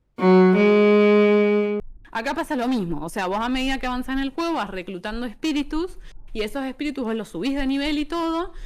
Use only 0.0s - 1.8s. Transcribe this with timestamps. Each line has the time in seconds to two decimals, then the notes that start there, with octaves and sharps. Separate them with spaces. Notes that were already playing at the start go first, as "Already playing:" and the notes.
0.19 F#3
0.57 G#3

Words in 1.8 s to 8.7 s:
Acá pasa lo mismo. O sea, vos a medida que avanzás en el juego vas reclutando espíritus. Y esos espíritus vos los subís de nivel y todo.